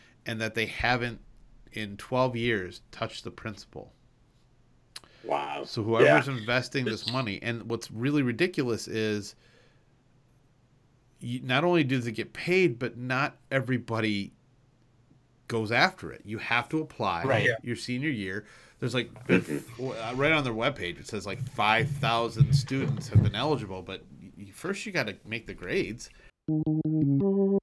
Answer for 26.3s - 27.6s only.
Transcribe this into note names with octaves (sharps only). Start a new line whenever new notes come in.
D#3
D#3
D#3
C#3
G3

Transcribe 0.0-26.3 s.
and that they haven't in 12 years touched the principal. Wow. So whoever's Yeah. investing this money, and what's really ridiculous is, you, not only does it get paid, but not everybody goes after it. You have to apply Right. Your senior year. There's like uh, right on their webpage it says like 5,000 students have been eligible, but y- first you got to make the grades